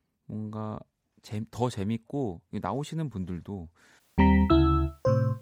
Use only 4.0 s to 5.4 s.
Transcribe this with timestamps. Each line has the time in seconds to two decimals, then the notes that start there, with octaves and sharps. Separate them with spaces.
4.18 D#2 G3 C4 A#5 B6
4.50 D2 C#3 E4 E6
5.05 A2 C3 C5